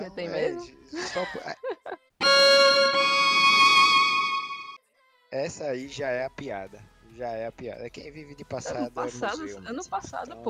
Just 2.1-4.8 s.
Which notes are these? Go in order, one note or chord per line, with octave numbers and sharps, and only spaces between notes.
C#5 F6
C#6 D#6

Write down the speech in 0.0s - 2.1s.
Então, tem é, mesmo? só é,